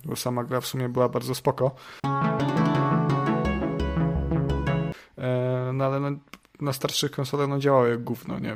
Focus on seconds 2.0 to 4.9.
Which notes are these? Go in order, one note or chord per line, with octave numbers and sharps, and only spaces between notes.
C#3 C#4
E3 A3
C#3 D4
F#4
E3 A3 E4
D4
C#3 F#4
E3 A3
C#3 F#4
E3 A3 C#5
C#2 C#5
C#3 E3
C#2 B4
C#3 E3
C#2
C#3 E3
C#2 B4
C#3 E3 C#5